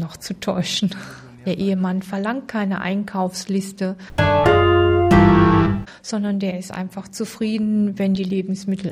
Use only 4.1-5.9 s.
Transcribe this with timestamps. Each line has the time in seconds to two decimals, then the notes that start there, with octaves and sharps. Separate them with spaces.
4.18 G2 D#3 A3 D4 G#5
4.46 F#2 G#3 F4 F5
5.11 G#1 G2 E3 G3 A3 A#3 G4